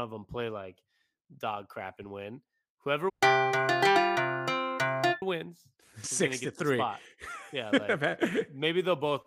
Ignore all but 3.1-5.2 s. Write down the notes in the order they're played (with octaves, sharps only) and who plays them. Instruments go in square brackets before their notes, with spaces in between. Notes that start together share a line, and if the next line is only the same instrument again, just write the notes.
[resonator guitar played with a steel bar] C3 G4
C3
F4
G3 G4
F4
C3
C4
C3
F4